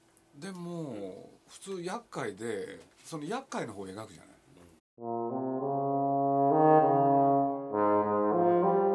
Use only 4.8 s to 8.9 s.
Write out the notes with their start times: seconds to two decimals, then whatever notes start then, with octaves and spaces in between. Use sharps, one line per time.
5.00 A#2
5.30 C3
5.61 C#3
6.51 D#3
6.81 C#3
7.72 G#2
8.03 G#2
8.33 F3
8.63 G3